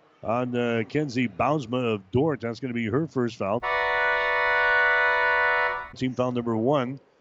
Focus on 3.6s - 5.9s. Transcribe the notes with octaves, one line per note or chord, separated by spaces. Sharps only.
F#4 B4 D5 E5 F#5 A#5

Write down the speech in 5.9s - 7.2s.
Team foul number one